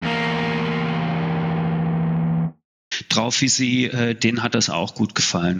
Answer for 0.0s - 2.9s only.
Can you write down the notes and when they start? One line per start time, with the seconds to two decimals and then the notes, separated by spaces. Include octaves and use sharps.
0.02 E2 A#3